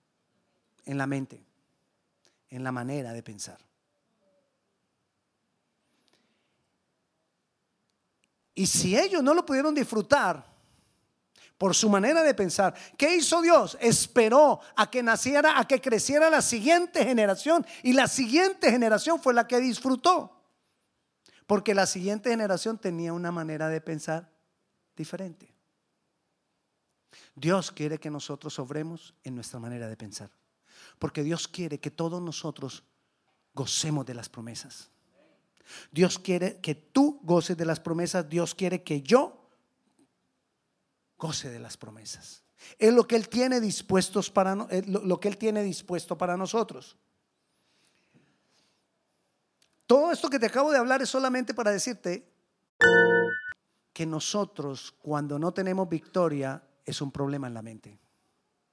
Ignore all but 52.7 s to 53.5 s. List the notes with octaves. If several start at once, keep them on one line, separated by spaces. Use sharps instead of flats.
A2 F3 A#4 F#6 A6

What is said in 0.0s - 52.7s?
en la mente, en la manera de pensar. Y si ellos no lo pudieron disfrutar por su manera de pensar, ¿qué hizo Dios? Esperó a que naciera, a que creciera la siguiente generación. Y la siguiente generación fue la que disfrutó. Porque la siguiente generación tenía una manera de pensar diferente. Dios quiere que nosotros obremos en nuestra manera de pensar. Porque Dios quiere que todos nosotros gocemos de las promesas. Dios quiere que tú goces de las promesas. Dios quiere que yo goce de las promesas. Es lo que Él tiene dispuestos para lo que Él tiene dispuesto para nosotros. Todo esto que te acabo de hablar es solamente para decirte